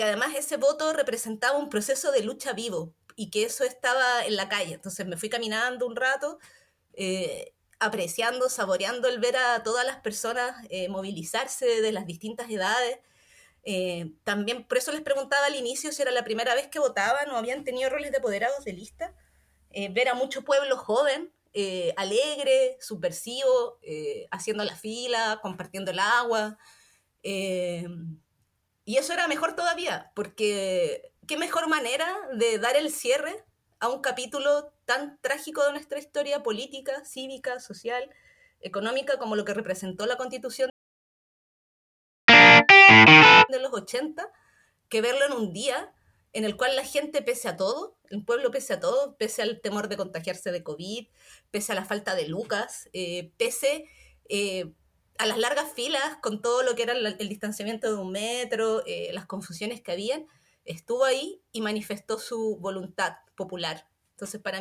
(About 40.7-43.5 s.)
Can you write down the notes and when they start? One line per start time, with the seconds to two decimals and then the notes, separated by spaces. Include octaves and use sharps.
42.29 A#3 D4
42.70 G4
42.89 A2
43.08 D#3
43.23 A4 B4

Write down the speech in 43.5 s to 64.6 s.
de los 80, que verlo en un día en el cual la gente, pese a todo, el pueblo pese a todo, pese al temor de contagiarse de COVID, pese a la falta de lucas, eh, pese eh, a las largas filas con todo lo que era el, distanciamiento de un metro, eh, las confusiones que habían, estuvo ahí y manifestó su voluntad popular. Entonces, para